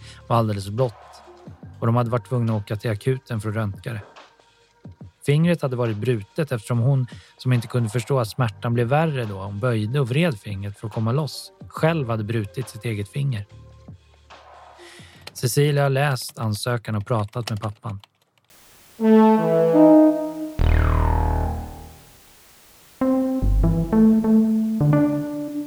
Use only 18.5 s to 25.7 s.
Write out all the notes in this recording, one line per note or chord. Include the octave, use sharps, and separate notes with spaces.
A3
E3
D#4
D#1
C4
G1
E3
A3
A3
D3
D4